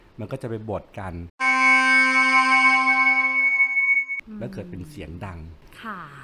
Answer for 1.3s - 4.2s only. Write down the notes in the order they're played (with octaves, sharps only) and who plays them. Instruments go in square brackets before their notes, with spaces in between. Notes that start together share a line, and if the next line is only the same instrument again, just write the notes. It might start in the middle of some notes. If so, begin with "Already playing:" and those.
[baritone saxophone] C4 [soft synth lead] C#7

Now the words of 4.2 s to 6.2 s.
แล้วเกิดเป็นเสียงดังค่ะ